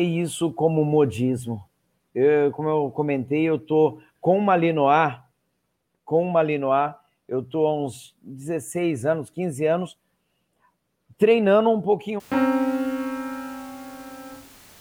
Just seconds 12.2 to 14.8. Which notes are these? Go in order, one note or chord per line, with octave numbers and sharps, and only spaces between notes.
C4 C#4 A#5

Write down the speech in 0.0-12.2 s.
isso como modismo. Eu, como eu comentei, eu estou com uma Malinois, com uma Malinois, eu estou há uns 16 anos, 15 anos, treinando um pouquinho